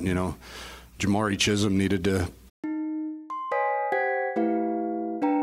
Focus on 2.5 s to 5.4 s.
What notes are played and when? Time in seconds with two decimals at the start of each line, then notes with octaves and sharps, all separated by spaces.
2.64 D#4
3.30 C6
3.51 B4 C#5 D#5 G#5 D#6 B6
3.92 G4 C5 F#5 G5 G#6 B6
4.36 A3 E4 G4 B4 F5
5.22 D4 B4 G5 A#5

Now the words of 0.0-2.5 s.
You know, Jamari Chisholm needed to